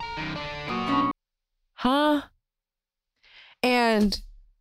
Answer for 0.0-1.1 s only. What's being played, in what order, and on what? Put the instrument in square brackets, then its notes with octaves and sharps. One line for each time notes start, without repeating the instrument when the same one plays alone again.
[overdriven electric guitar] A4 A#5
F#2 D#3
D3 D4
[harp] A#2 F#3 D#6 [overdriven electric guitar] B3 F#4
[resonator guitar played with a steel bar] B2 C#4 D#5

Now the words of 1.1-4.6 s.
Huh? And